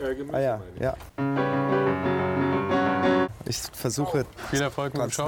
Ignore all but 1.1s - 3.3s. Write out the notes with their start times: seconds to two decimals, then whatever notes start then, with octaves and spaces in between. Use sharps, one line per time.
1.18 C#3
1.36 G3 C#4 G4 B4
1.53 C#3
1.69 G3 C#4 G4 B4
1.86 F#2
2.03 C#3 F#3
2.19 F#2
2.36 C#3 F#3
2.52 G2
2.69 F#3 C#4 F#4
2.86 G2
3.03 F#3 C#4 F#4